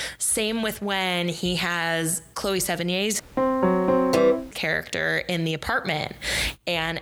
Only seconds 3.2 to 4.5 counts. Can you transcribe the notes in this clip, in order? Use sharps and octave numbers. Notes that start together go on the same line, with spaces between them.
C4
F#3
C4
E3 G3 E4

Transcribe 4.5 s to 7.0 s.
character in the apartment and